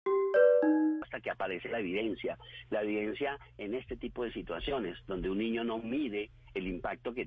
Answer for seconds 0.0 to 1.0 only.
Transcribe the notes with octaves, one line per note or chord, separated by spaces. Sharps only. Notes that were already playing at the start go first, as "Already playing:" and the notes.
G4
B4 D5
D#4